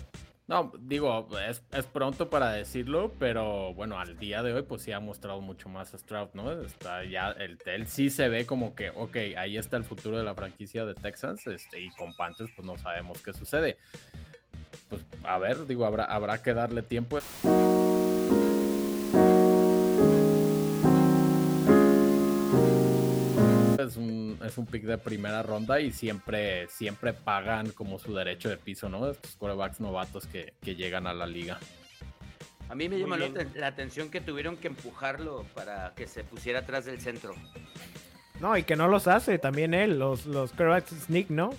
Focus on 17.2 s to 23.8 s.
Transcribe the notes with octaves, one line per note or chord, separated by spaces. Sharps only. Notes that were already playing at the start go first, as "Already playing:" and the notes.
F#3 A#3 D#4 F#4
G#3 C#4 F4 A#4
F#3 A#3 D#4 F#4
D#3 G#3 C#4 G#4
D#3 F#3 C4
G#3 C#4 F4 G#4
C3 F#3 A#3 D#4 A#4
A#2 G#3 C4 F4